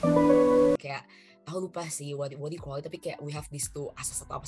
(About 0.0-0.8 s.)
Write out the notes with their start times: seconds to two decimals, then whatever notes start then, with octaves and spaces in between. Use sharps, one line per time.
0.03 E3 B3 D4 D5
0.16 B4
0.29 C#5